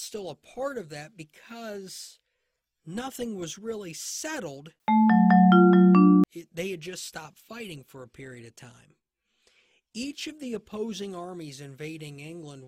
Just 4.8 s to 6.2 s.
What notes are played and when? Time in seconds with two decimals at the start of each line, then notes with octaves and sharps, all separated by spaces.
4.88 A3
5.10 F#3
5.31 F#3
5.52 F4
5.73 F#3
5.95 D4